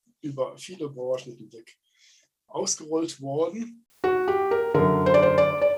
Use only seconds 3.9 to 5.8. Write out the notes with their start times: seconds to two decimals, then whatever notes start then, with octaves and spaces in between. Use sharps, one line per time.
4.04 F#4
4.28 G4
4.51 A#4
4.74 F#2 D3 A#4
5.06 C5
5.14 D5
5.22 C5
5.38 D5
5.62 D5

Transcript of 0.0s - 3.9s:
über viele Branchen hinweg ausgerollt worden.